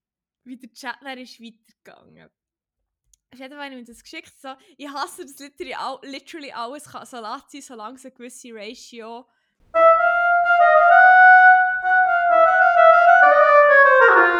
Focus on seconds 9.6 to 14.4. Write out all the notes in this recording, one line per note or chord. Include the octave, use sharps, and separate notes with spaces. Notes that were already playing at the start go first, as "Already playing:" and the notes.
E5
F5
F5
D#5
F5
F#5
F#5
F5
E5
F#5
F5
E5
F5
F#5
D5
D#5
D5
C#5
C5
A#4
F#4
F4